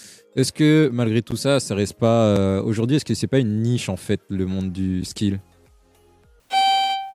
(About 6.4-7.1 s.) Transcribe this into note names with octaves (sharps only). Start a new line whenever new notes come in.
G5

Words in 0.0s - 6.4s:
Est-ce que malgré tout ça, ça reste pas euh, aujourd'hui Est-ce que c'est pas une niche en fait le monde du skill?